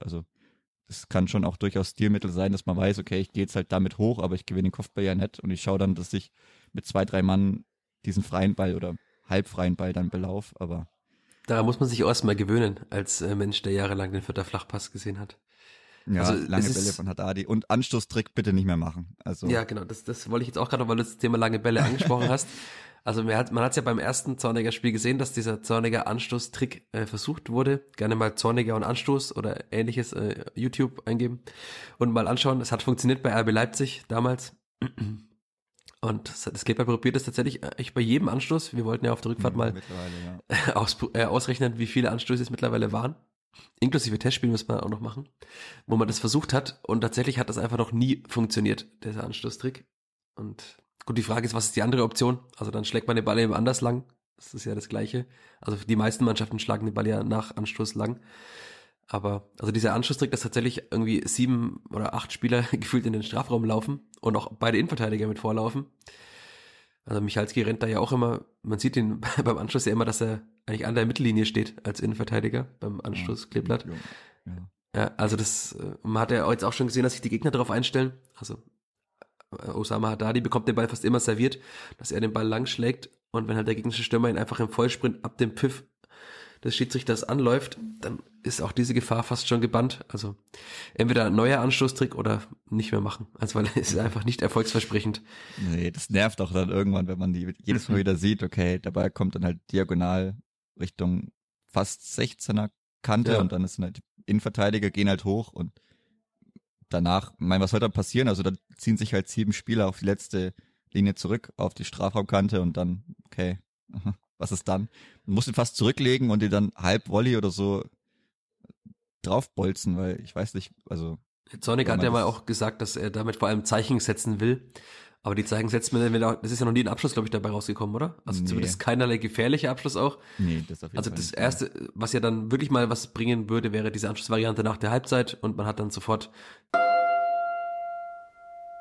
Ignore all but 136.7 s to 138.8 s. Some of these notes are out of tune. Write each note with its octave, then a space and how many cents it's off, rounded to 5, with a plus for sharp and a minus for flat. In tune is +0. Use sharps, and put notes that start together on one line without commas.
F5 -20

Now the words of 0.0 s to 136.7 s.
Also das kann schon auch durchaus Stilmittel sein, dass man weiß, okay, ich gehe jetzt halt damit hoch, aber ich gewinne den Kopfball ja nicht und ich schaue dann, dass ich mit zwei, drei Mann diesen freien Ball oder halbfreien Ball dann belauf, aber Daran muss man sich erstmal gewöhnen, als äh, Mensch, der jahrelang den vierter Flachpass gesehen hat. Ja, also, lange Bälle von Haddadi und Anstoßtrick bitte nicht mehr machen. Also ja, genau, das, das wollte ich jetzt auch gerade, weil du das Thema lange Bälle angesprochen hast. Also man hat man hat's ja beim ersten Zorniger Spiel gesehen, dass dieser Zorniger Anstoßtrick äh, versucht wurde. Gerne mal Zorniger und Anstoß oder ähnliches äh, YouTube eingeben und mal anschauen. Es hat funktioniert bei RB Leipzig damals. Und das Kleber probiert es tatsächlich echt bei jedem Anstoß. Wir wollten ja auf der Rückfahrt mal ja. aus, äh, ausrechnen, wie viele Anstöße es mittlerweile waren. Inklusive Testspielen muss man auch noch machen, wo man das versucht hat und tatsächlich hat das einfach noch nie funktioniert, dieser Anstoßtrick. Und Gut, die Frage ist, was ist die andere Option? Also dann schlägt man den Ball eben anders lang. Das ist ja das Gleiche. Also die meisten Mannschaften schlagen den Ball ja nach Anstoß lang. Aber also dieser Anschlusstrick, dass tatsächlich irgendwie sieben oder acht Spieler gefühlt in den Strafraum laufen und auch beide Innenverteidiger mit vorlaufen. Also Michalski rennt da ja auch immer, man sieht ihn beim Anschluss ja immer, dass er eigentlich an der Mittellinie steht als Innenverteidiger beim Anschluss Kleeblatt. Ja. ja, also das, äh, man hat ja jetzt auch schon gesehen, dass sich die Gegner darauf einstellen. Also Osama Haddadi bekommt den Ball fast immer serviert, dass er den Ball lang schlägt und wenn halt der gegnerische Stürmer ihn einfach im Vollsprint ab dem Pfiff des Schiedsrichters anläuft, dann ist auch diese Gefahr fast schon gebannt. Also entweder neuer Anstoßtrick oder nicht mehr machen. Also weil es ist einfach nicht erfolgsversprechend. Nee, das nervt auch dann irgendwann, wenn man die jedes Mal wieder sieht, okay, dabei kommt dann halt diagonal Richtung fast 16er Kante ja. und dann ist halt Innenverteidiger gehen halt hoch und danach, mein, was soll da passieren? Also da ziehen sich halt sieben Spieler auf die letzte Linie zurück, auf die Strafraumkante und dann, okay, was ist dann? Man muss ihn fast zurücklegen und die dann halb Volley oder so draufbolzen, weil ich weiß nicht, also. Zornig hat ja mal auch gesagt, dass er damit vor allem Zeichen setzen will. Aber die Zeichen setzt man dann, das ist ja noch nie ein Abschluss, glaube ich, dabei rausgekommen, oder? Also nee. zumindest keinerlei gefährlicher Abschluss auch. Nee, das auf jeden Also Fall das nicht, erste, was ja dann wirklich mal was bringen würde, wäre diese Anschlussvariante nach der Halbzeit und man hat dann sofort